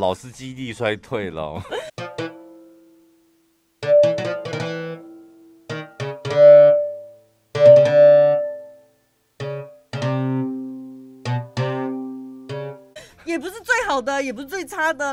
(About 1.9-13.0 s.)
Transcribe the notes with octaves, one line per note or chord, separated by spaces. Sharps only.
F3
E3
D3
E3
F#3
F3
E3
D#3
E3
D#3
C#3
C#3
D3
D3
C3
C#3
D3
C#3
C#3
C3
B2
C3
C#3